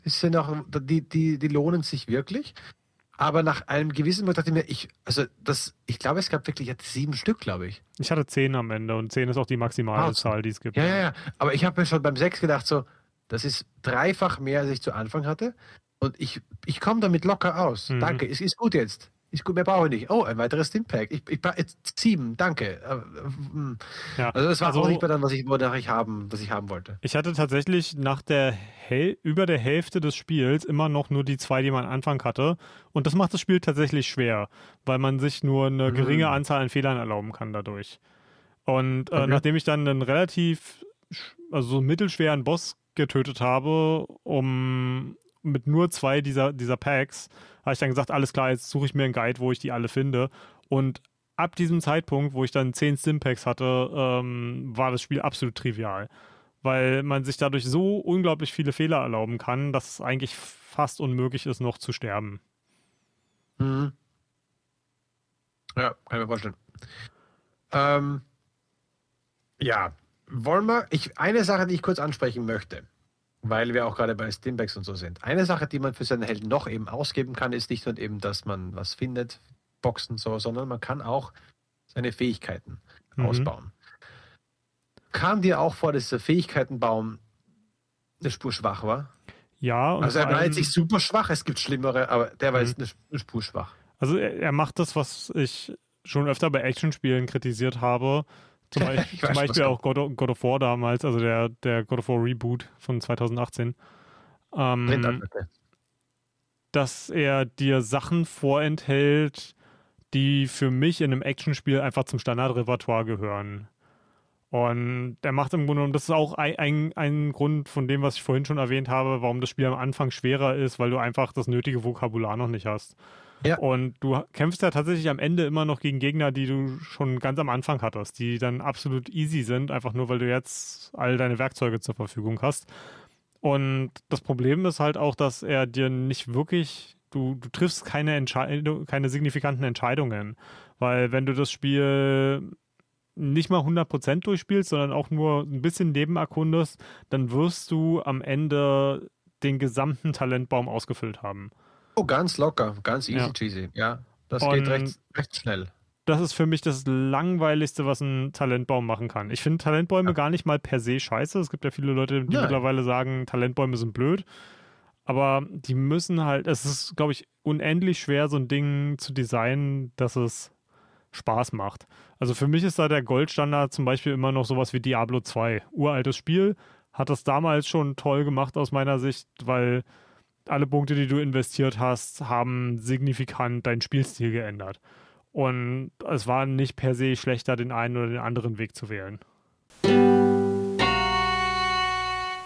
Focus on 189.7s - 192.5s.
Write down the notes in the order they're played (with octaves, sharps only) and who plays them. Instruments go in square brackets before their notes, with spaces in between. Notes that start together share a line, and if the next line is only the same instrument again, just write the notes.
[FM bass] G#2 [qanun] G3 B3
[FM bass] A#1 [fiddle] F#4 [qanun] F5 A#5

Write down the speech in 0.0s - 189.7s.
Es sind auch, die, die, die lohnen sich wirklich. Aber nach einem gewissen Moment dachte ich mir, ich, also das, ich glaube, es gab wirklich jetzt sieben Stück, glaube ich. Ich hatte zehn am Ende und zehn ist auch die maximale ah, Zahl, die es gibt. Ja, ja, ja. Aber ich habe mir schon beim sechs gedacht, so, das ist dreifach mehr, als ich zu Anfang hatte. Und ich, ich komme damit locker aus. Mhm. Danke, es ist gut jetzt. Ist gut, mehr brauche ich nicht. Oh, ein weiteres Stimpack. Ich, ich sieben, danke. Äh, hm. Ja, also das war also, auch nicht mehr dann, was ich, wonach ich haben, was ich haben wollte. Ich hatte tatsächlich nach der Hel über der Hälfte des Spiels immer noch nur die zwei, die man am Anfang hatte. Und das macht das Spiel tatsächlich schwer, weil man sich nur eine mhm. geringe Anzahl an Fehlern erlauben kann dadurch. Und äh, okay. nachdem ich dann einen relativ, also so mittelschweren Boss getötet habe, um mit nur zwei dieser, dieser Packs, habe ich dann gesagt, alles klar, jetzt suche ich mir einen Guide, wo ich die alle finde. Und ab diesem Zeitpunkt, wo ich dann zehn Stimpacks hatte, ähm, war das Spiel absolut trivial. Weil man sich dadurch so unglaublich viele Fehler erlauben kann, dass es eigentlich fast unmöglich ist, noch zu sterben. Mhm. Ja, kann ich mir vorstellen. Ähm, ja, wollen wir, ich, eine Sache, die ich kurz ansprechen möchte, weil wir auch gerade bei Stimbacks und so sind. Eine Sache, die man für seinen Helden noch eben ausgeben kann, ist nicht nur eben, dass man was findet, Boxen so, sondern man kann auch seine Fähigkeiten mhm. ausbauen. Kam dir auch vor, dass der Fähigkeitenbaum eine Spur schwach war? Ja. also er war jetzt nicht super schwach, es gibt schlimmere, aber der war mhm. jetzt eine Spur schwach. Also er, er macht das, was ich schon öfter bei Actionspielen kritisiert habe, zum, Beispiel, zum Beispiel auch God of, God of, War damals, also der, der God of War Reboot von 2018. Ähm, dass er dir Sachen vorenthält, die für mich in einem Actionspiel einfach zum Standardrepertoire gehören. Und er macht im Grunde genommen, das ist auch ein, ein, ein, Grund von dem, was ich vorhin schon erwähnt habe, warum das Spiel am Anfang schwerer ist, weil du einfach das nötige Vokabular noch nicht hast. Ja. Und du kämpfst ja tatsächlich am Ende immer noch gegen Gegner, die du schon ganz am Anfang hattest, die dann absolut easy sind, einfach nur weil du jetzt all deine Werkzeuge zur Verfügung hast. Und das Problem ist halt auch, dass er dir nicht wirklich, du, du triffst keine Entscheidung, keine signifikanten Entscheidungen. Weil wenn du das Spiel nicht mal 100% durchspielst, sondern auch nur ein bisschen nebenerkundest, dann wirst du am Ende den gesamten Talentbaum ausgefüllt haben. Oh, ganz locker, ganz easy ja. cheesy. Ja, das Und geht recht, recht schnell. Das ist für mich das langweiligste, was ein Talentbaum machen kann. Ich finde Talentbäume ja. gar nicht mal per se scheiße. Es gibt ja viele Leute, die Nein. mittlerweile sagen, Talentbäume sind blöd. Aber die müssen halt, es ist, glaube ich, unendlich schwer, so ein Ding zu designen, dass es Spaß macht. Also für mich ist da der Goldstandard zum Beispiel immer noch sowas wie Diablo 2. Uraltes Spiel, hat das damals schon toll gemacht aus meiner Sicht, weil alle Punkte, die du investiert hast, haben signifikant deinen Spielstil geändert. Und es war nicht per se schlechter, den einen oder den anderen Weg zu wählen.